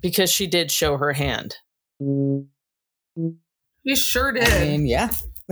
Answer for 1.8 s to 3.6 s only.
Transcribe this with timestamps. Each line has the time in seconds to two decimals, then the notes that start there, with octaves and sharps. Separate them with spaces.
2.00 C#3
3.17 E3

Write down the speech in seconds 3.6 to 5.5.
He sure did. I mean, yeah,